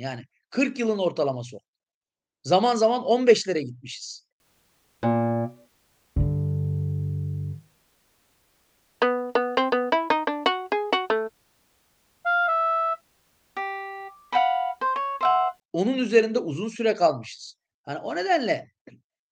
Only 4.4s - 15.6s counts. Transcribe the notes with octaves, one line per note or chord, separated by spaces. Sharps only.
A#2
G2 D3
B3
B3
C4
B3
E4
D#4
D4
F#4
G#4
F#4
A3
F5
E5
G4
F5 F#5 A5 B5
C5
C#5
C5 E5 F#5